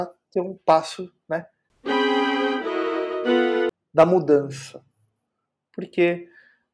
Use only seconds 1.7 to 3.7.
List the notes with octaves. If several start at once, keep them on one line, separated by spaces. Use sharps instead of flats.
C4 C#4 G#4 C5 G5 B5
E4 F#4 A4 A#4 D#5
B3 F4 A4 B4 F#5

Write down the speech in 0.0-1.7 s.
a ter um passo né,